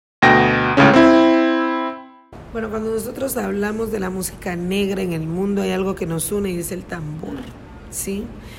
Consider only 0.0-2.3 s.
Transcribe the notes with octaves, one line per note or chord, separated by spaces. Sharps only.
D2 B2 G5 A#6
C#2 A2 C#3 C#4
C4 E4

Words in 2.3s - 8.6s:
Bueno, cuando nosotros hablamos de la música negra en el mundo hay algo que nos une y es el tambor, ¿sí?